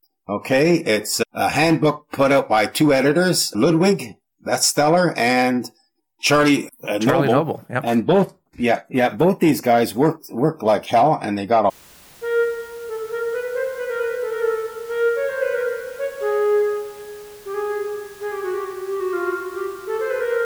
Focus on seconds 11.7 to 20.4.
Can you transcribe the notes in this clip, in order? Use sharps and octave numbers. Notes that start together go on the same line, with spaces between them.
A#4
A4
A#4
B4
C5
B4
A#4
B4
A4
A#4
A4
A#4
C#5
C5
B4
A#4
C#5
G#4
G4
G#4
G#4
G4
F#4
G4
G4
F#4
F4
F#4
G4
A4
C5
B4
A#4